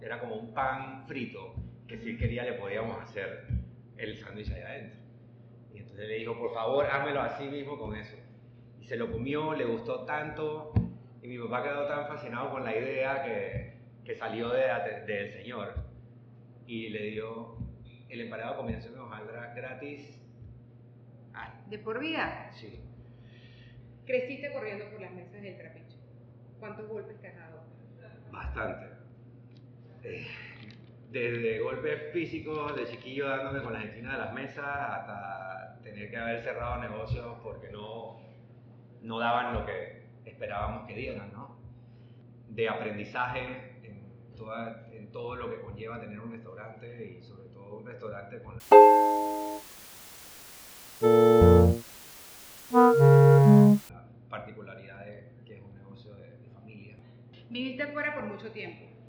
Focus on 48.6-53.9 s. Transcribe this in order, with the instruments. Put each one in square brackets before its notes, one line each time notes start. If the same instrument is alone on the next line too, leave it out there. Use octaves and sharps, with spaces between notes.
[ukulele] D#4 G#4 C5 A5
[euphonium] A#2 [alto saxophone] A4
[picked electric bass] F2
[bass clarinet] B3 [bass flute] A#4
[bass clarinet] C#3
[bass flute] G#3